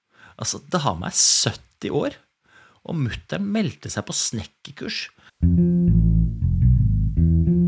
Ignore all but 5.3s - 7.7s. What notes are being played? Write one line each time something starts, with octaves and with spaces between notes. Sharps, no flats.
F2
F3
A1
F1
B1
G#1
E2
F3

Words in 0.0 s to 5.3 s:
Altså, dama er 70 år, og mutter'n meldte seg på snekkerkurs.